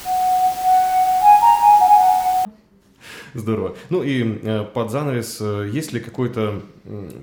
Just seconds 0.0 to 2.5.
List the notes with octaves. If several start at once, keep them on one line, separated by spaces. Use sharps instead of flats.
F#5
F#5
G#5
A#5
G#5
F#5
G#5
F#5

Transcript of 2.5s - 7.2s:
Все. Здорово. Ну и э, под занавес, э, есть ли какой-то